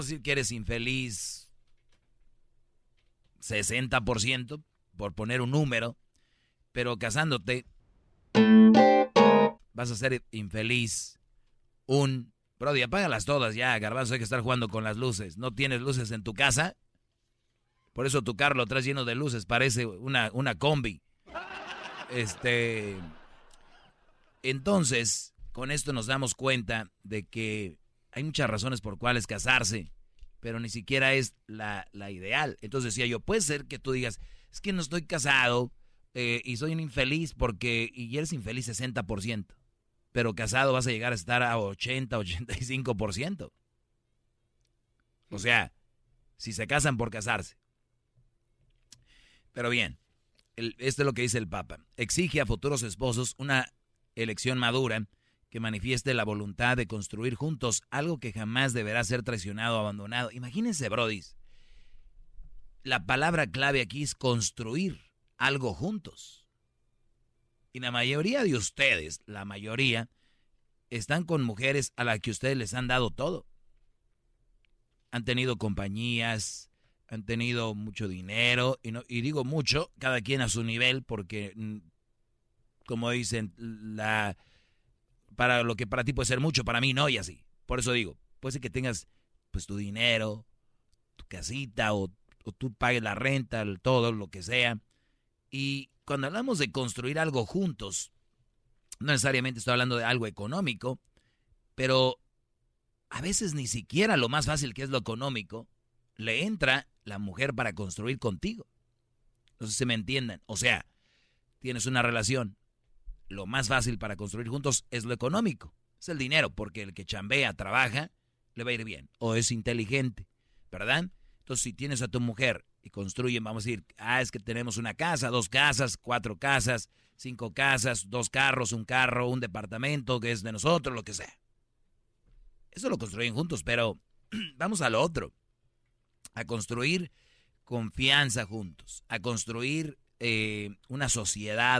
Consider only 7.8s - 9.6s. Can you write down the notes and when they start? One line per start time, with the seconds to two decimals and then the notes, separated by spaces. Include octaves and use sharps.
8.35 A2 A3
8.74 D4 G4 C5
9.16 D2 G#3 B3 G#4 A#4 C#5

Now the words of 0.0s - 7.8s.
a decir que eres infeliz 60%, por poner un número, pero casándote